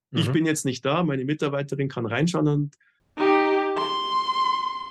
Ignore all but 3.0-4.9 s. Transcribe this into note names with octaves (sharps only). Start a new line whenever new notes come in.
D#4 G4
C6